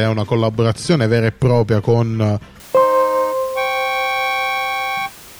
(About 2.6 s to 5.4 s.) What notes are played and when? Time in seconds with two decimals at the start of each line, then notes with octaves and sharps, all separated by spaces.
2.75 D#4 C5 C6
3.56 G5 C#6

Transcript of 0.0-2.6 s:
è una collaborazione vera e propria con